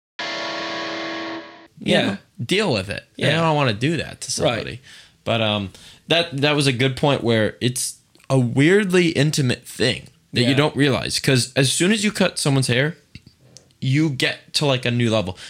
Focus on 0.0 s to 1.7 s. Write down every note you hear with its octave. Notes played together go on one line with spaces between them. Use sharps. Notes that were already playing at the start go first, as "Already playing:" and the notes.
E4 G#4 A#4 C#5 D5 F5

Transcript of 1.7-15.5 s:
You Yeah. know, deal with it. Yeah. Yeah, I don't want to do that to somebody. Right. But um, that that was a good point where it's a weirdly intimate thing that Yeah. you don't realize because as soon as you cut someone's hair, you get to like a new level.